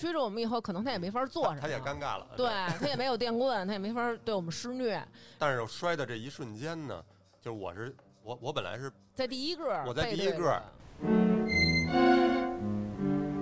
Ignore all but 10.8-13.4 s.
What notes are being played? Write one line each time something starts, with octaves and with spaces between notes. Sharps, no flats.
D#3 F#3 A3
E2 C7
A#3 C4 F4 C#5 F#5
G#2
D3 G3